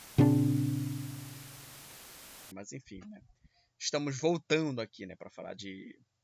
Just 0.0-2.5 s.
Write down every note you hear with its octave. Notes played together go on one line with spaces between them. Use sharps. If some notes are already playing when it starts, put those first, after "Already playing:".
A#2 C#3 C4 D4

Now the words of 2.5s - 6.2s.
Mas enfim, né? estamos voltando aqui, né, para falar de,